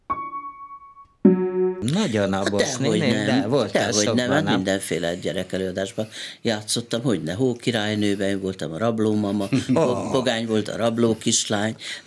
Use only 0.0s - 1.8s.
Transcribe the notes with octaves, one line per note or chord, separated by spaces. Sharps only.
C#6
F#3